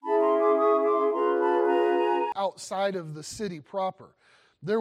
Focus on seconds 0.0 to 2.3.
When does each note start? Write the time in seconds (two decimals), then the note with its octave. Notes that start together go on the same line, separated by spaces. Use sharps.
0.03 C#4 E4 G#4 A5 B5
0.21 A#5 C6
0.39 C6 D6
0.58 C#6 D#6
0.85 C6 D6
1.11 C#4 F4 G#4 B4 A#5 C6
1.38 A5 B5
1.66 G#5 A#5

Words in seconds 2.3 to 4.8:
outside of the city proper. There